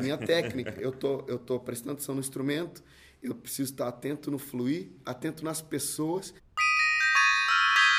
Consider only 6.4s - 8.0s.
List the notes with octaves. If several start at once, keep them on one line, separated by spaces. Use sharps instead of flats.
D#6 B6 D7 D#7
A#6 D#7
G6 A#6
C#6 D#6 G#6 A6 D#7
E6 F6
C#6 D#6 G6 G#6 B6 G7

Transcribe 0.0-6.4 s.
minha técnica. Eu tô, eu tô prestando atenção no instrumento, eu preciso estar atento no fluir, atento nas pessoas.